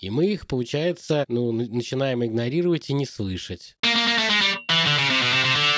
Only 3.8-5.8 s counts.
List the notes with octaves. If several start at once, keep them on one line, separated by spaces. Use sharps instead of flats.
A#3
A#3
A#3
A3
G#3
G3
E3
D3
C#3
C3
B2
C3
C3
D3